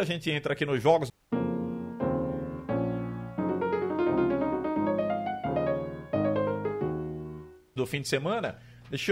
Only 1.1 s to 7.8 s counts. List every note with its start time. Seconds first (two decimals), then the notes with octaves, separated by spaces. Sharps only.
1.32 F#1 F2 C#3 F3 A#3
2.00 F1 D#2 C#3 F3 C4
2.69 A#1 A#2 F3 C#4
3.38 F#1 F#2 F3 D#4
3.49 F#4
3.61 A#4
3.73 G#4
3.81 F#4
3.90 D#4
3.99 F4
4.06 C#2 C3 F3 D#4
4.17 F4
4.30 C#4
4.41 D#4
4.52 F#4
4.64 D#4
4.76 G#1 G#2 F3 D#4
4.86 C#5
4.98 D#5
5.10 F5
5.26 F#5
5.44 D#2 C#3 F3 F5
5.56 D#5
5.66 C#5
6.13 G#1 G#2 D#3 D#5
6.25 C#5
6.36 C5
6.47 A#4
6.65 G#4
6.81 D#2 D#3 F#4